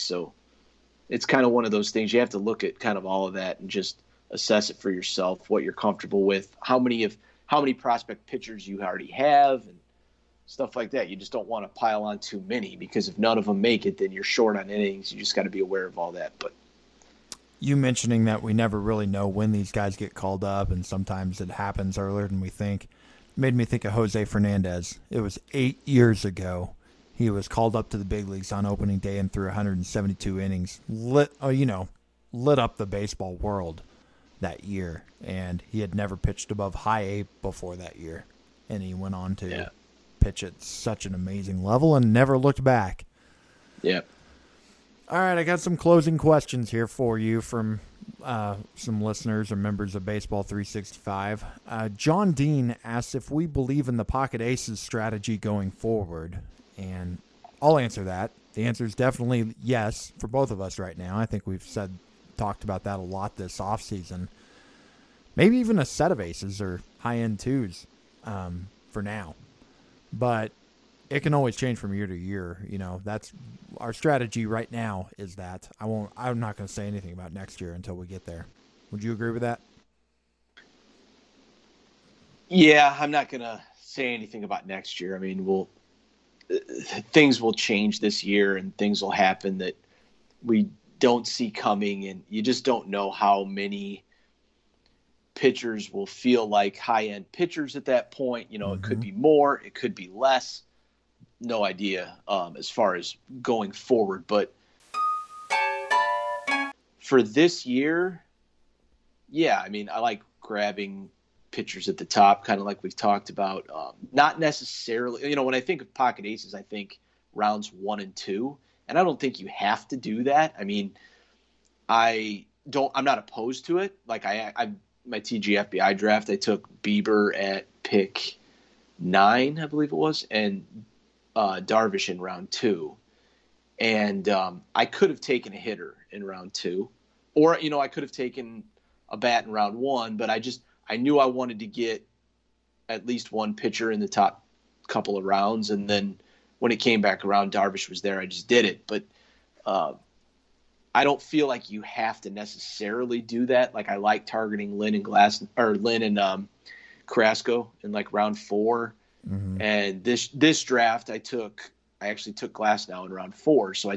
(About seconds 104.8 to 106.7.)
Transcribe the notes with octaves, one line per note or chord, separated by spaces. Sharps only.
D#6
G4 C#5 G#5 A5
D5 F5 A5 B5
C#4 G#5